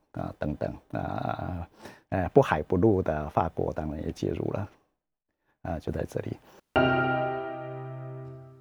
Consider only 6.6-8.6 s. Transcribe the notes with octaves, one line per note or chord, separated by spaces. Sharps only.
C3 E4 D#5 G5 F6 F7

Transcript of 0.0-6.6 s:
啊，等等啊，不海不陆的法国当然也介入了，啊，就在这里